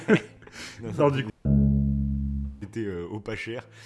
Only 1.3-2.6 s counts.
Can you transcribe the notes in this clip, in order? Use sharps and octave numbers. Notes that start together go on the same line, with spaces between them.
C#2